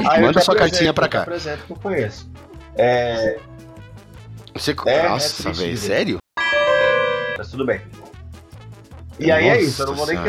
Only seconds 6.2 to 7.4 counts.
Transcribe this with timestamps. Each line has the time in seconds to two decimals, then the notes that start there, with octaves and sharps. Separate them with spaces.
6.37 B5 D6 G#6 B6 D7 G7
6.52 D5
6.67 C5
6.81 B4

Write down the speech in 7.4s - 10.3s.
Mas tudo bem. E aí é Nossa isso, eu não vou nem Senhora.